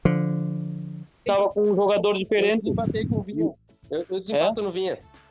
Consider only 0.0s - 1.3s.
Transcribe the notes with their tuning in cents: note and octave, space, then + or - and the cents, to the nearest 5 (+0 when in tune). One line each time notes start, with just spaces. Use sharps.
D3 -5 F3 +0